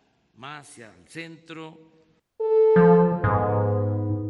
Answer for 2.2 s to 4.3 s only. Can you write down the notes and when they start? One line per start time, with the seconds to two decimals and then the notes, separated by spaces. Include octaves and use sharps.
2.40 A4
2.76 F3
3.24 G#2 B3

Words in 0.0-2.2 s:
más hacia el centro,